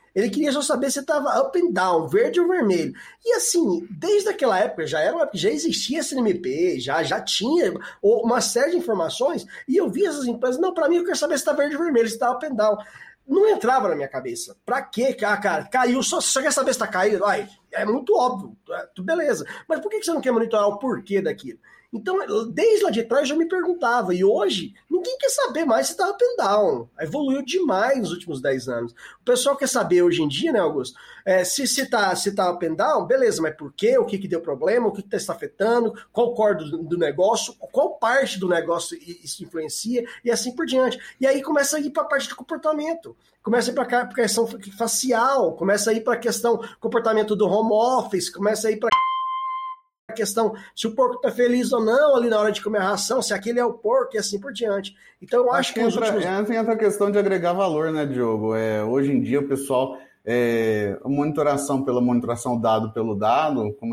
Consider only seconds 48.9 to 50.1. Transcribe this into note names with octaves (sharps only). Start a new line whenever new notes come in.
C6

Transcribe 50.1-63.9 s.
a questão se o porco está feliz ou não ali na hora de comer a ração, se aquele é o porco e assim por diante. Então eu acho, acho que, entra, últimos... entra, questão de agregar valor, né, Diogo? É, hoje em dia o pessoal é, a monitoração pela monitoração dado pelo dado, como